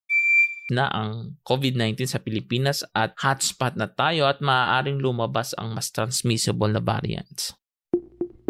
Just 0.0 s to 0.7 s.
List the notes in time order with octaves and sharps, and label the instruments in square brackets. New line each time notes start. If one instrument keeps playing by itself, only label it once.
[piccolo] D7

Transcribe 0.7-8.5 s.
na ang COVID-19 sa Pilipinas at hotspot na tayo at maaaring lumabas ang mas transmissible na variants.